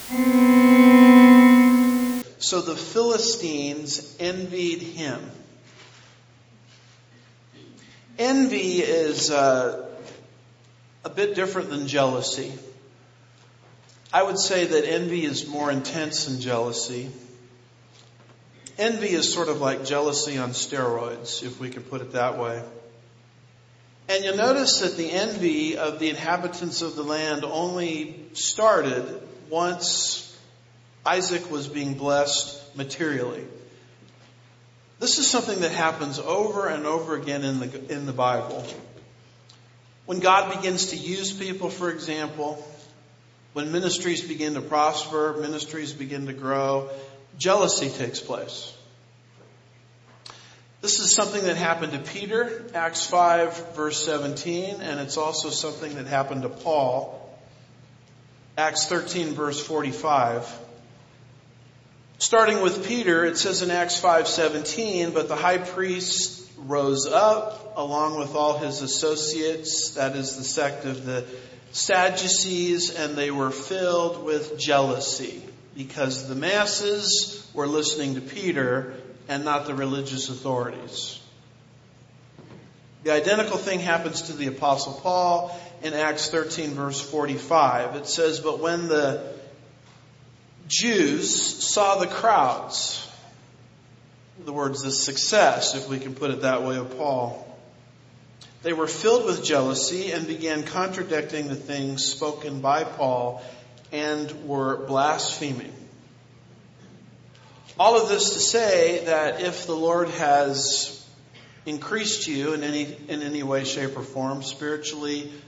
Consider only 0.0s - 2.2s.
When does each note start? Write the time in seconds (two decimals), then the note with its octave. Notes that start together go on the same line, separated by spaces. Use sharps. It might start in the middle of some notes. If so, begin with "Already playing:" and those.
0.12 B3 C4